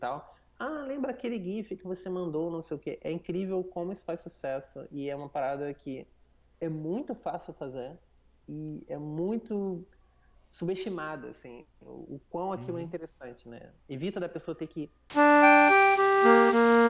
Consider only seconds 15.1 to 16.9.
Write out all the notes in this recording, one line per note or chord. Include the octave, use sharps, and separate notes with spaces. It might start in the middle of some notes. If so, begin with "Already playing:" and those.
D4
G5
G4
G4
A#3
A#3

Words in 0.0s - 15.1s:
tal. Ah, lembra aquele GIF que você mandou, não sei o quê. É incrível como isso faz sucesso e é uma parada que é muito fácil fazer e é muito subestimada, assim, o, o quão aquilo é uhum. é interessante, né? Evita da pessoa ter que